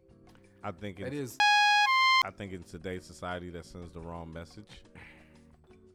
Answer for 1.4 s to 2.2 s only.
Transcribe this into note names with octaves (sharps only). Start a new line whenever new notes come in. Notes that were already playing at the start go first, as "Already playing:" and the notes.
Already playing: G#5
C6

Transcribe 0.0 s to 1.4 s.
I think it's.